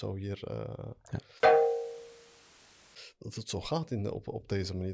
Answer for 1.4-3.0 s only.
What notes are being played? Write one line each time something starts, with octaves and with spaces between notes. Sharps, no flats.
A#4 C5 D#5 F#5 G5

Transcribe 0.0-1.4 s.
zo hier, eh, Ja.